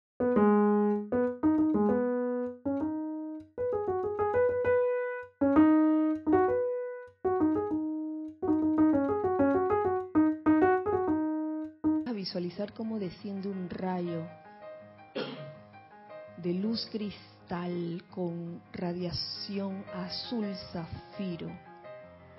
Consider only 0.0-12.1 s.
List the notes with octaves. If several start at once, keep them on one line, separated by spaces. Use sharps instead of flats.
B3
G#3
B3
D#4
D#4
G#3
B3
C#4
D#4
B4
G#4
F#4
G#4
G#4
B4
B4
B4
C#4
D#4
D#4
F#4
B4
F#4
D#4
G#4
D#4
F#4
D#4
D#4
D#4
C#4
G#4
F#4
C#4
F#4
G#4
F#4
D#4
D#4
F#4
G#4
F#4
D#4
D#4